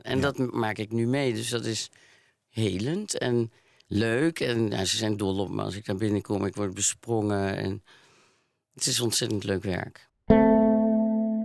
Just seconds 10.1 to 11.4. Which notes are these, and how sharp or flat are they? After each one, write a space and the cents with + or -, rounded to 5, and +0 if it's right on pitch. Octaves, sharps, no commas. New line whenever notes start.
A3 +0 C4 -20